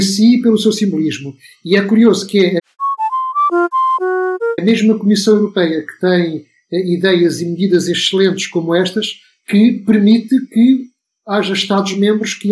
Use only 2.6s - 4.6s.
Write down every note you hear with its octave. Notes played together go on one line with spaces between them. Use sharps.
C#6
A5
C6
D6
F4
C6
F#4
A#4